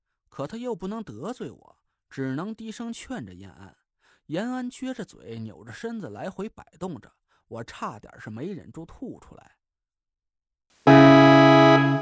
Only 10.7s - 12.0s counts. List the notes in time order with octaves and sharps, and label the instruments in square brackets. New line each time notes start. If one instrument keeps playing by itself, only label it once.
[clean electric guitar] C#3 [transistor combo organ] E4 G#4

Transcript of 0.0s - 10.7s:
可他又不能得罪我，只能低声劝着延安。延安撅着嘴，扭着身子来回摆动着，我差点是没忍住吐出来。